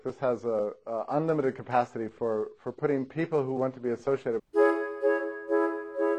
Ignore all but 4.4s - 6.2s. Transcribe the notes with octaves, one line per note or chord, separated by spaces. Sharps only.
E4 G#4 C#5
E4 G#4 C#5
E4 G#4 C#5
E4 G#4 C#5